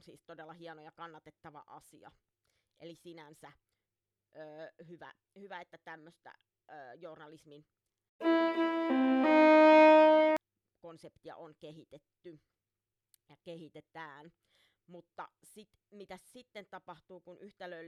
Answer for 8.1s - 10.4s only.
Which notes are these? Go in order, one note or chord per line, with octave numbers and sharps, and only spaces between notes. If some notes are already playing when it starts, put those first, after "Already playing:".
E4
E4
C4
D#4